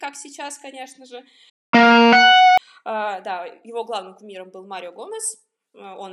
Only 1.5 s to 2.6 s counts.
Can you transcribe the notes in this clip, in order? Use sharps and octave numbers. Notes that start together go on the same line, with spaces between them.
A#3
F#5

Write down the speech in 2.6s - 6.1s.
а, да, его главным кумиром был Марио Гомес, он